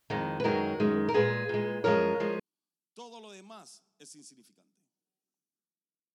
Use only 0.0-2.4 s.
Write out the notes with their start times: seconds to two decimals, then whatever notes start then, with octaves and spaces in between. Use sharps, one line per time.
0.10 F2 D#3 G#3
0.40 B4
0.44 F#2 D#3 G#3 F#4 A#4
0.80 F#2 D#3 G#3
1.09 A#4
1.14 A#2 G#3 G#4 B4
1.49 A#2 G#3
1.84 F#2 F3 G#3 A#4 C#5
2.20 F3 G#3